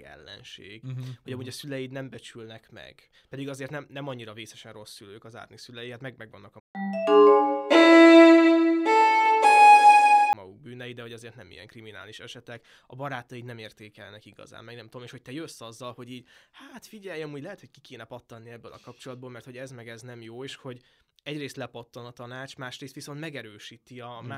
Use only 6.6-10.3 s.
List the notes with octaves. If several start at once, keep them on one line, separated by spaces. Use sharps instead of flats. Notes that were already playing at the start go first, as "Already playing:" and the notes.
G3
E5
D4 G#4 G#5 C6
C#5
E4
A4
G#5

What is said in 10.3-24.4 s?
maguk bűnei, de hogy azért nem ilyen kriminális esetek. A barátaid nem értékelnek igazán, meg nem tudom, és hogy te jössz azzal, hogy így, hát figyelj, amúgy lehet, hogy ki kéne pattanni ebből a kapcsolatból, mert hogy ez meg ez nem jó, és hogy egyrészt lepattan a tanács, másrészt viszont megerősíti a Igen.